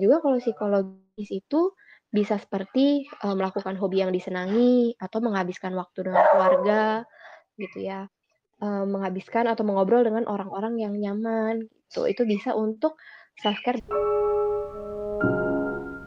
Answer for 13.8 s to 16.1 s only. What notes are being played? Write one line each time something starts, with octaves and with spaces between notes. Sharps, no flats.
G#4 D5 C#6 E6
G#3
C#2 F#3 F6